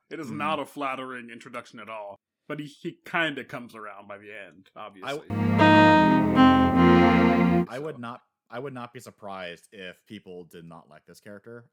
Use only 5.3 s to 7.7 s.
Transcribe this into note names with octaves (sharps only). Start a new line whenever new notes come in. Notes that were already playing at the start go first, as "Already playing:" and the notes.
Already playing: G#2 F3 A#3
D#4
F2 C3 G#3
C4
F2 F3 A#3 C4 F4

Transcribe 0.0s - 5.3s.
It is Mhm. not a flattering introduction at all. But he, he kinda comes around by the end, I, obviously.